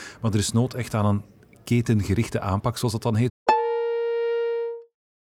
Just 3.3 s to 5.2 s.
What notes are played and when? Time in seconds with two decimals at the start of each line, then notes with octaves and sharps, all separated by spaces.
3.49 A#4 A5